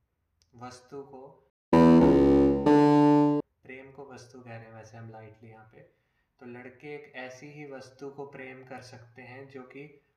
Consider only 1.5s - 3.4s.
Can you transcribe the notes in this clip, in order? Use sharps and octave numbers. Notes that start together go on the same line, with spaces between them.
E2
C#2
D3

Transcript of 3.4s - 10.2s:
प्रेम को वस्तु कह रहे हैं, वैसे हम लाइटली यहाँ पे तो लड़के एक ऐसी ही वस्तु को प्रेम कर सकते हैं जो कि